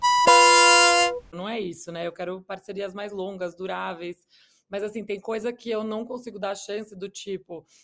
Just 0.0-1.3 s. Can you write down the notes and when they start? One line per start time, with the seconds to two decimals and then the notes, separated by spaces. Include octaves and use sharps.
0.03 B5
0.27 F4 B4 F5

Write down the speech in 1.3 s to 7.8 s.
Não é isso, né? Eu quero parcerias mais longas, duráveis. Mas assim, tem coisa que eu não consigo dar chance do tipo,